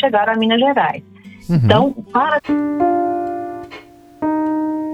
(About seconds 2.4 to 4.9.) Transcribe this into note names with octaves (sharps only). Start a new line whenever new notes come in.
D4
F4
D#4